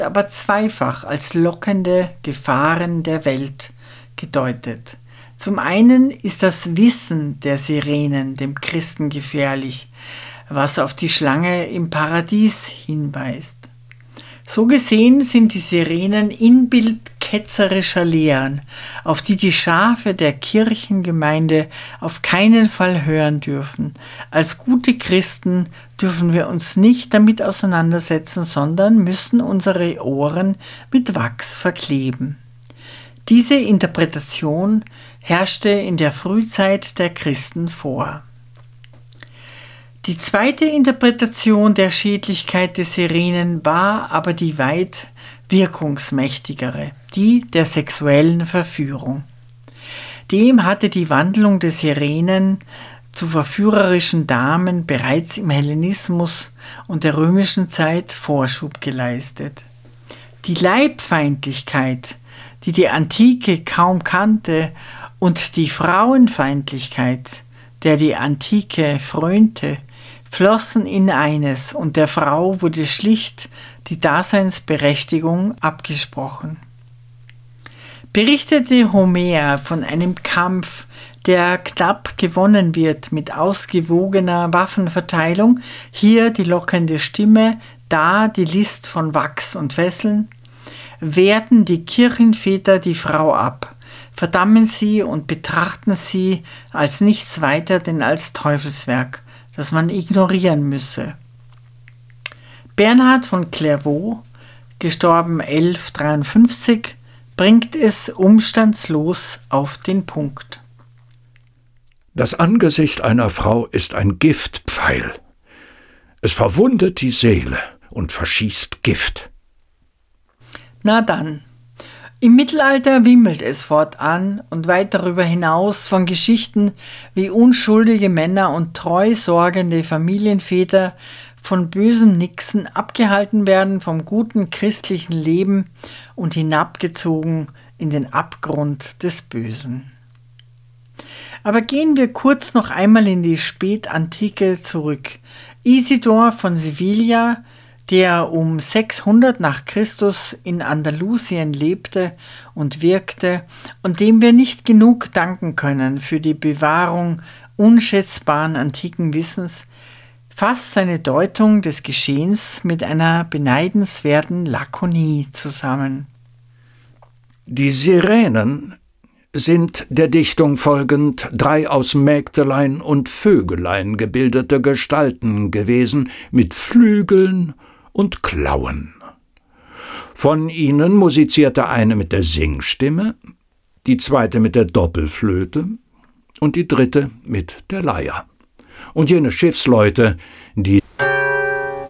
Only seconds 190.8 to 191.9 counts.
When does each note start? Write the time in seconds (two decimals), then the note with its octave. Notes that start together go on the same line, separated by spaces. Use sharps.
190.99 C#3 G4 G6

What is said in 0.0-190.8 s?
aber zweifach als lockende Gefahren der Welt gedeutet. Zum einen ist das Wissen der Sirenen dem Christen gefährlich, was auf die Schlange im Paradies hinweist. So gesehen sind die Sirenen Inbild ketzerischer Lehren, auf die die Schafe der Kirchengemeinde auf keinen Fall hören dürfen. Als gute Christen dürfen wir uns nicht damit auseinandersetzen, sondern müssen unsere Ohren mit Wachs verkleben. Diese Interpretation herrschte in der Frühzeit der Christen vor. Die zweite Interpretation der Schädlichkeit des Sirenen war aber die weit wirkungsmächtigere, die der sexuellen Verführung. Dem hatte die Wandlung des Sirenen zu verführerischen Damen bereits im Hellenismus und der römischen Zeit Vorschub geleistet. Die Leibfeindlichkeit, die die Antike kaum kannte, und die Frauenfeindlichkeit, der die Antike frönte, flossen in eines und der Frau wurde schlicht die Daseinsberechtigung abgesprochen. Berichtete Homer von einem Kampf, der knapp gewonnen wird mit ausgewogener Waffenverteilung, hier die lockende Stimme, da die List von Wachs und Fesseln, werten die Kirchenväter die Frau ab, verdammen sie und betrachten sie als nichts weiter denn als Teufelswerk, das man ignorieren müsse. Bernhard von Clairvaux, gestorben 1153, bringt es umstandslos auf den Punkt. Das Angesicht einer Frau ist ein Giftpfeil. Es verwundet die Seele und verschießt Gift. Na dann. Im Mittelalter wimmelt es fortan und weit darüber hinaus von Geschichten, wie unschuldige Männer und treu sorgende Familienväter von bösen Nixen abgehalten werden vom guten christlichen Leben und hinabgezogen in den Abgrund des Bösen. Aber gehen wir kurz noch einmal in die Spätantike zurück. Isidor von Sevilla, der um 600 nach Christus in Andalusien lebte und wirkte und dem wir nicht genug danken können für die Bewahrung unschätzbaren antiken Wissens, fasst seine Deutung des Geschehens mit einer beneidenswerten Lakonie zusammen. Die Sirenen sind der Dichtung folgend drei aus Mägdelein und Vögelein gebildete Gestalten gewesen mit Flügeln und Klauen. Von ihnen musizierte eine mit der Singstimme, die zweite mit der Doppelflöte und die dritte mit der Leier. Und jene Schiffsleute, die